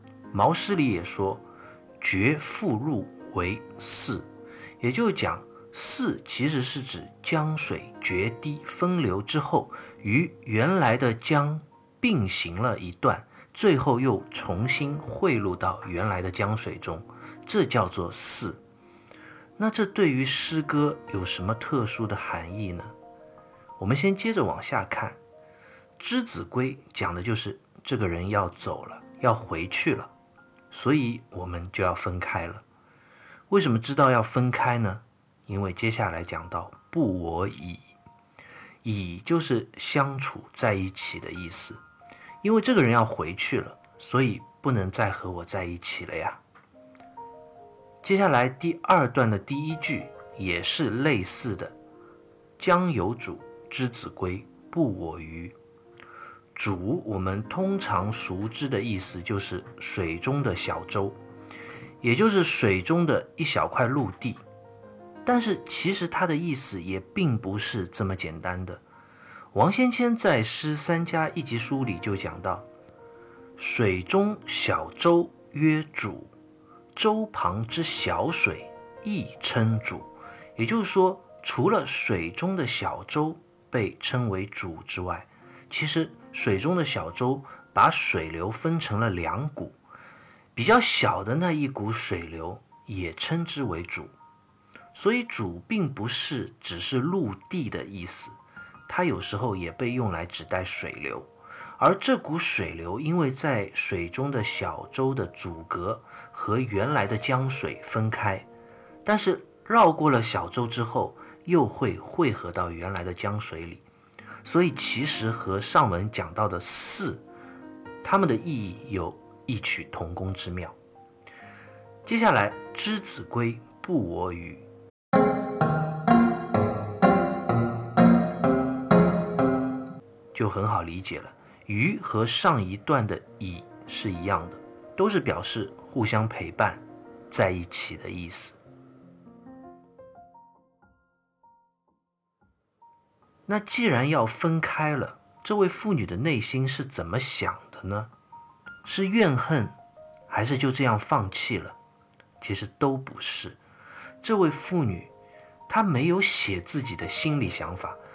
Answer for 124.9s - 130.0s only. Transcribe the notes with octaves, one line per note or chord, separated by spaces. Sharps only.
G#3 C4
D#3
A#3 F4
G#2
G3 C4 F4
A#2
F3 A#3 D#4
C3
F3 G#3 D#4
C3